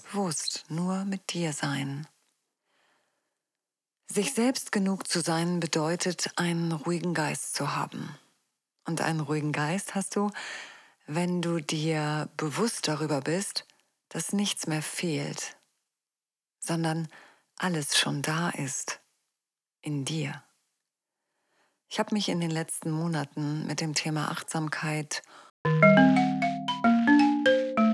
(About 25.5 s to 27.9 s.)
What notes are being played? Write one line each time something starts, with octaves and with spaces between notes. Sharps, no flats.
D#3
G3
C4
F#5
F5
B5
A#3
D4
G#5
C5
A3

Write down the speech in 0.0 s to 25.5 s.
bewusst, nur mit dir sein. Sich selbst genug zu sein bedeutet, einen ruhigen Geist zu haben. Und einen ruhigen Geist hast du, wenn du dir bewusst darüber bist, dass nichts mehr fehlt, sondern alles schon da ist in dir. Ich habe mich in den letzten Monaten mit dem Thema Achtsamkeit